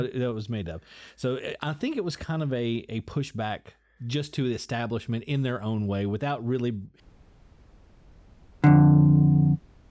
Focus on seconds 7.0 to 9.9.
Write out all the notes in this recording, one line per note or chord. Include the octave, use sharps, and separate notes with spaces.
F2 D3